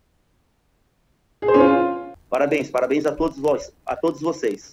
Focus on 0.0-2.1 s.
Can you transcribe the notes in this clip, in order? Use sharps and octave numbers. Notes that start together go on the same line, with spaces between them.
G#4
C5
C#4
F4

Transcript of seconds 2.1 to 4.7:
Parabéns, parabéns a todos, vós, a todos vocês.